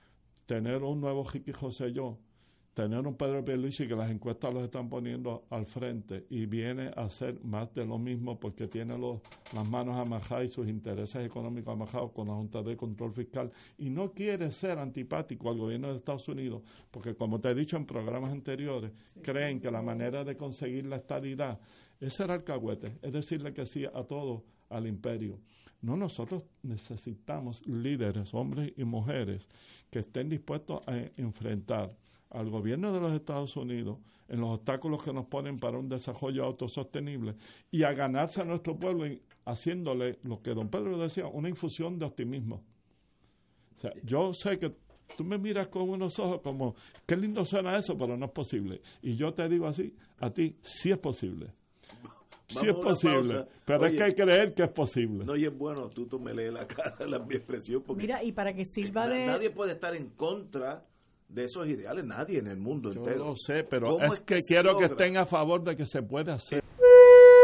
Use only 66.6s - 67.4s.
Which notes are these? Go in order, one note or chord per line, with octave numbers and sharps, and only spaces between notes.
B4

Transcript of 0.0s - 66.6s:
tener un nuevo Jiqui José yo, tener un Pedro Pierluisi que las encuestas los están poniendo al frente y viene a hacer más de lo mismo porque tiene los, las manos amajadas y sus intereses económicos amajados con la Junta de Control Fiscal y no quiere ser antipático al gobierno de Estados Unidos porque como te he dicho en programas anteriores creen que la manera de conseguir la estabilidad es ser alcahuete, es decirle que sí a todo al imperio. No, nosotros necesitamos líderes, hombres y mujeres, que estén dispuestos a enfrentar al gobierno de los Estados Unidos en los obstáculos que nos ponen para un desarrollo autosostenible y a ganarse a nuestro pueblo haciéndole lo que don Pedro decía, una infusión de optimismo. O sea, yo sé que tú me miras con unos ojos como, qué lindo suena eso, pero no es posible. Y yo te digo así, a ti sí es posible. Sí es posible, pero es que hay que creer que es posible. No, y es bueno, tú, tú me lees la cara, la, mi expresión. Porque Mira, y para que sirva de... Nadie puede estar en contra de esos ideales, nadie en el mundo Yo entero. lo sé, pero es que, quiero que estén a favor de que se puede hacer.